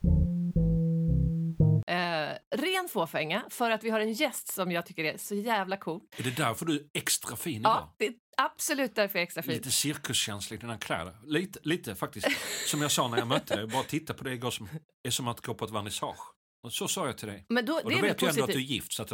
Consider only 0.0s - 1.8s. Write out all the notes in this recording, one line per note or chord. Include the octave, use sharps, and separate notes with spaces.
F1 D#2 D3 F3
G#1 G#2 E3
C2 C3
A2 D#3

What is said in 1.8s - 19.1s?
Eh, ren fåfänga, för att vi har en gäst som jag tycker är så jävla cool. Är det därför du är extra fin idag? Ja, det är absolut därför jag är extra fin. Lite cirkuskänslig i dina kläder. Lite, lite faktiskt. Som jag sa när jag mötte dig. Bara titta på det igår som är som att gå på ett vernissage. Och så sa jag till dig. Men då, Och då är vet du ändå att du är gift så att det